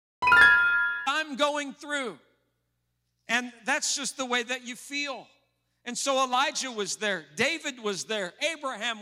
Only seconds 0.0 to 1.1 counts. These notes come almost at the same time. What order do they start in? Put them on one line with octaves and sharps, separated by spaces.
B5 D#7 F6 A6 G#6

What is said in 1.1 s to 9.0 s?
I'm going through. And that's just the way that you feel. And so Elijah was there, David was there, Abraham